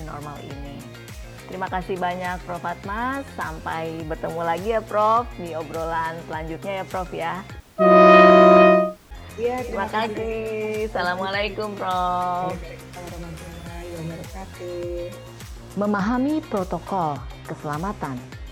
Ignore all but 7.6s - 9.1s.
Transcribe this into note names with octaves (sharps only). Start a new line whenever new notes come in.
F#3 E4 F4 D#5